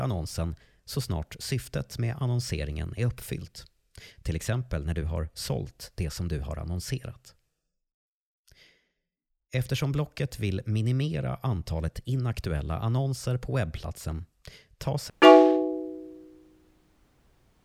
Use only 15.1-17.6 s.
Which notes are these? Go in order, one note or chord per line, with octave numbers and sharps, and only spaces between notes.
D#4 F#4 B4 E5 G#5 C#6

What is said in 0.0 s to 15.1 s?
annonsen så snart syftet med annonseringen är uppfyllt. Till exempel när du har sålt det som du har annonserat. Eftersom Blocket vill minimera antalet inaktuella annonser på webbplatsen tas